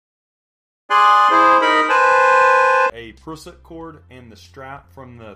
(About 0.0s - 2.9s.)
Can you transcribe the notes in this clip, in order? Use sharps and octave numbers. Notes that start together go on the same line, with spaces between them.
G#4 D5 G#5 C6 F#6
E4 G#4 C5
D#4 A#4 B5
B4 C5 G#5 A5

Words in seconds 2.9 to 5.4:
a Prusik cord in the strap from the